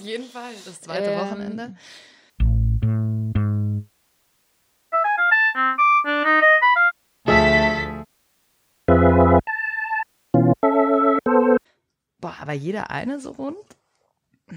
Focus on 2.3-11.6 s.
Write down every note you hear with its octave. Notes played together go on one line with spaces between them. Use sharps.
A1
A2
G#2
E5
G#5
F5
A5
C4
D6
D4
D#4
D#5
B5
F5
D2 F3 A3 G#4 A4 E5 B6
F2 C4 F4 G#4 B4 E5
A5
B2 E3 C#4 F4
C#4 A4 E5
B3 A4 C5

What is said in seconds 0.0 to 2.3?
jeden Fall. Das zweite Ähm, Wochenende.